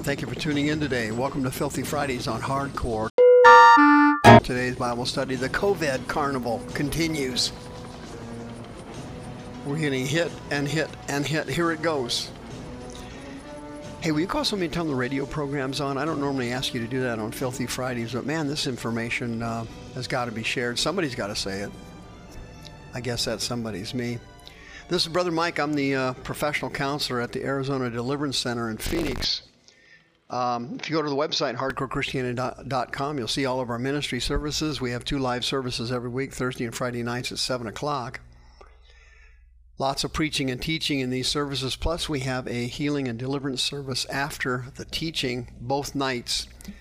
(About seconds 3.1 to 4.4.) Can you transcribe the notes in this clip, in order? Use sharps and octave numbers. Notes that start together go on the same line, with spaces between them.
B4
A#5 D6 F6 A6
D4
D2 A#2 G#3 G#5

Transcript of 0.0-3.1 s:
Thank you for tuning in today. Welcome to Filthy Fridays on Hardcore.